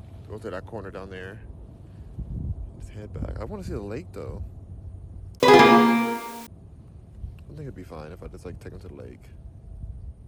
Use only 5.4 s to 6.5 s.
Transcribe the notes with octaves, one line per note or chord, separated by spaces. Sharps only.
B4
G#4
F4
A#3